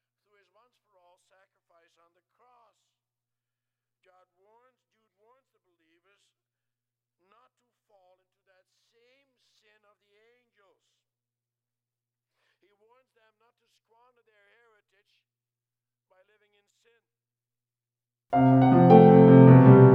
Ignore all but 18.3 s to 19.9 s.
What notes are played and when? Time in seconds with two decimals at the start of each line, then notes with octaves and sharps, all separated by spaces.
18.33 C3 F5
18.52 C3
18.62 F#5
18.72 F3
18.90 A3 G5
19.09 C3
19.28 C3
19.47 B2
19.66 G3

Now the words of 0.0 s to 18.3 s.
through his once for all sacrifice on the cross. God warns fall into that same sin of the angels. He warns them not to squander their heritage by living in sin.